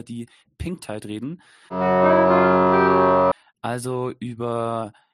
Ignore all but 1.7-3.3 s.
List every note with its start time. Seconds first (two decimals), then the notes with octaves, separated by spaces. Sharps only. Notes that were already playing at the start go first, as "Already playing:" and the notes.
Already playing: F#2 C#3 F#3
1.80 F#4
2.03 D#4
2.08 E4
2.29 F4
2.72 G4